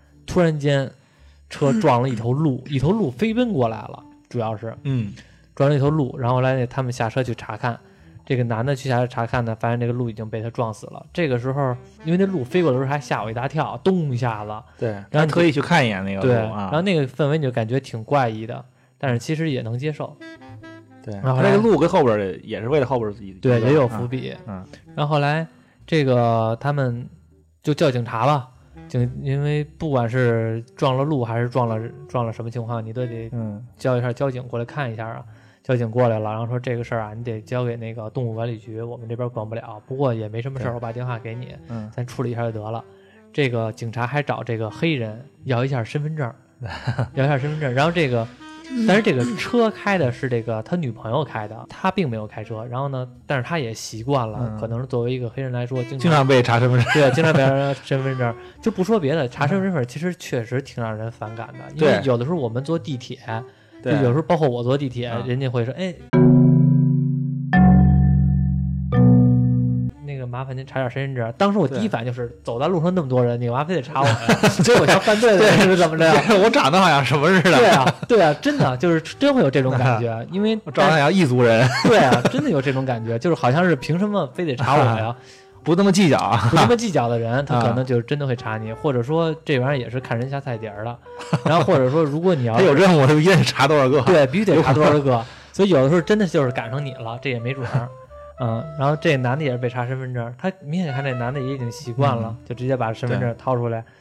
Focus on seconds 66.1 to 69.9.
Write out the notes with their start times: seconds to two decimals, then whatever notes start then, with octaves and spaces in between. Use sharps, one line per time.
66.13 C#3 E3 B3 F#4
67.53 D2 C#3 F#3
68.92 B2 F#3 B3